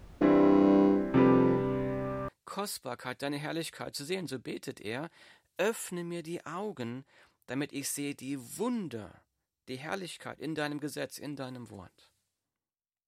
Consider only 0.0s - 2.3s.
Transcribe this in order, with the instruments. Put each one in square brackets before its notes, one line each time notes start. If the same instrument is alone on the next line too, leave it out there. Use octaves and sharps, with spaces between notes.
[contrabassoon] G2 [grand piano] E3 G3 C4 E4
[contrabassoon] F2 [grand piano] C3 G3 D4 G4 B4